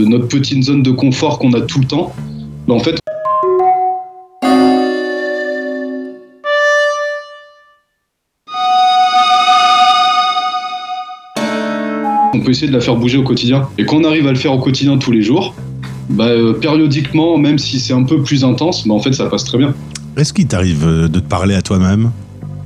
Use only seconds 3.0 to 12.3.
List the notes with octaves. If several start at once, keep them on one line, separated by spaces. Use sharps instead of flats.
D#5
C6
F#4
F#5
C4 C#4 D#4 F#4 D5 F5 F#5
D5
F#5 D#6
D3 A3 D#4
G#5